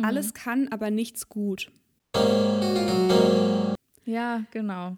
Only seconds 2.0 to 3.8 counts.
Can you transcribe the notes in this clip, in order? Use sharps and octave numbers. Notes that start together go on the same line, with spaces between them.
G#2 D#3 G3 A#3 C#4
F#4
F4
F#3 F#4
G#2 D#3 G3 A#3 C#4